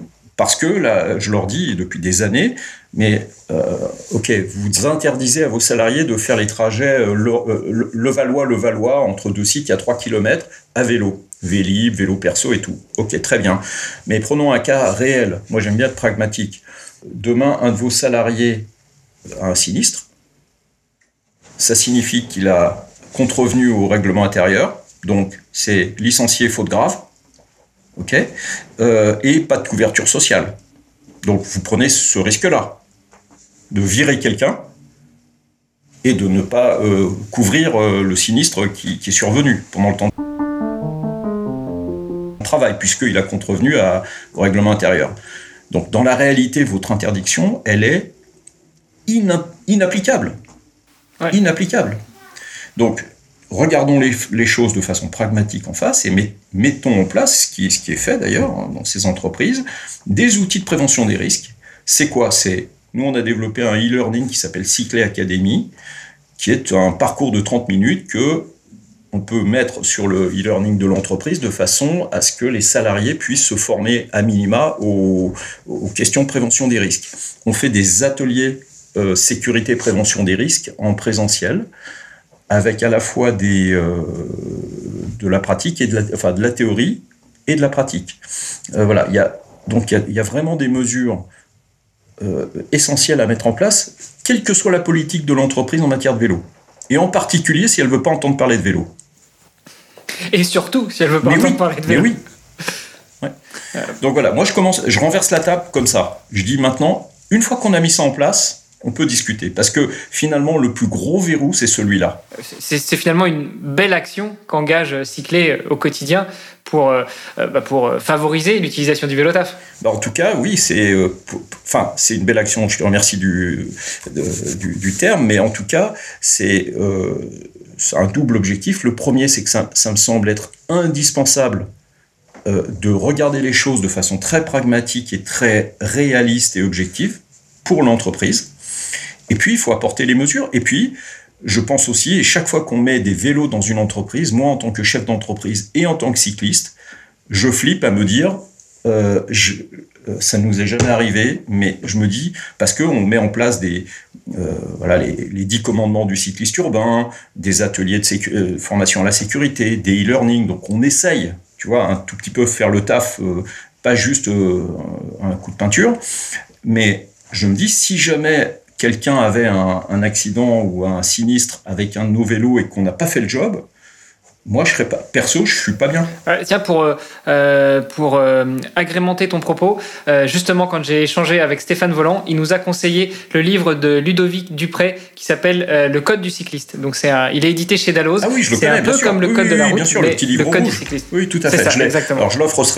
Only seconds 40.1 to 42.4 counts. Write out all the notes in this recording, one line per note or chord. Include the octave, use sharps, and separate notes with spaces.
D4
D4
A3
D#3
A3
G#3
C3
F2
F3
F3